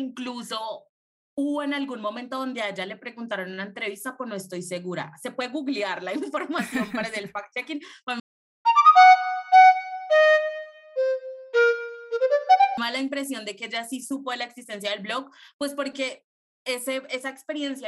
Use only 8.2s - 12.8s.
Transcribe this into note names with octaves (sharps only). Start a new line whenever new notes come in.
A#5
D6
D#6
F#5
F#5
D#5
C5
A#4
A#4
C5
D5
F#5
G5